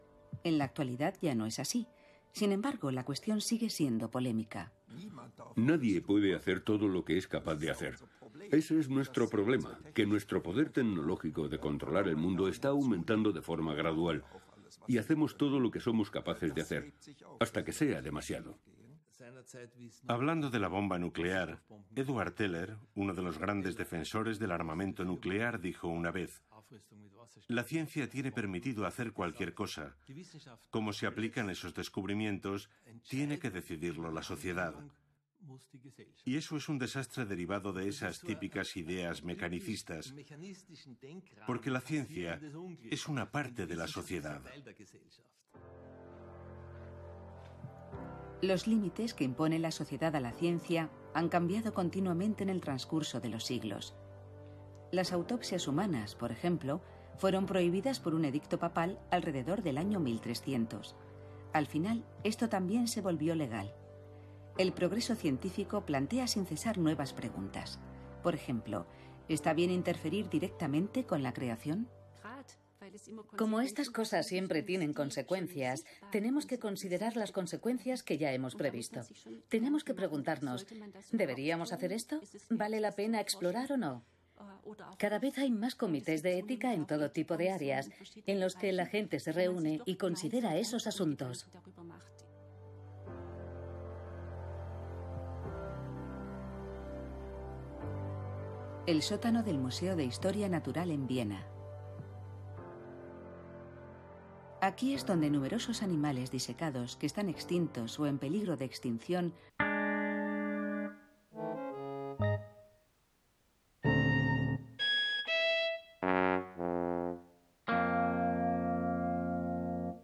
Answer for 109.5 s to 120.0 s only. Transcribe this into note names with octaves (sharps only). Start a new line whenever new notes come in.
G#3 D4
D#3 E3 A3
C#4 C5
C#3 G#4
G#2 G#4 D#5 A#5 A#6
D#1 D3 A3 C4 A#5
G#6
E5
F#2
F2
F2 A#3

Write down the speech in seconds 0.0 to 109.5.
En la actualidad ya no es así. Sin embargo, la cuestión sigue siendo polémica. Nadie puede hacer todo lo que es capaz de hacer. Ese es nuestro problema, que nuestro poder tecnológico de controlar el mundo está aumentando de forma gradual y hacemos todo lo que somos capaces de hacer, hasta que sea demasiado. Hablando de la bomba nuclear, Edward Teller, uno de los grandes defensores del armamento nuclear, dijo una vez, la ciencia tiene permitido hacer cualquier cosa. Cómo se aplican esos descubrimientos, tiene que decidirlo la sociedad. Y eso es un desastre derivado de esas típicas ideas mecanicistas, porque la ciencia es una parte de la sociedad. Los límites que impone la sociedad a la ciencia han cambiado continuamente en el transcurso de los siglos. Las autopsias humanas, por ejemplo, fueron prohibidas por un edicto papal alrededor del año 1300. Al final, esto también se volvió legal. El progreso científico plantea sin cesar nuevas preguntas. Por ejemplo, ¿está bien interferir directamente con la creación? Como estas cosas siempre tienen consecuencias, tenemos que considerar las consecuencias que ya hemos previsto. Tenemos que preguntarnos, ¿deberíamos hacer esto? ¿Vale la pena explorar o no? Cada vez hay más comités de ética en todo tipo de áreas, en los que la gente se reúne y considera esos asuntos. El sótano del Museo de Historia Natural en Viena. Aquí es donde numerosos animales disecados que están extintos o en peligro de extinción